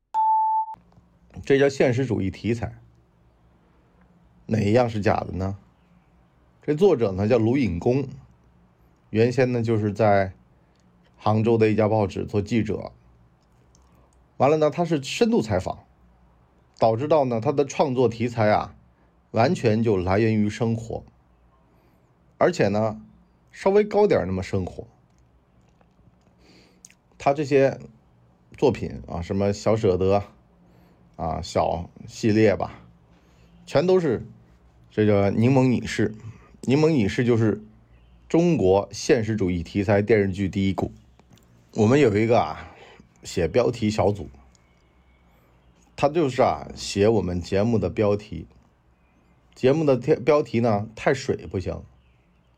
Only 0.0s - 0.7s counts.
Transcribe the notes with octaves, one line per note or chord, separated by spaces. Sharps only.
A5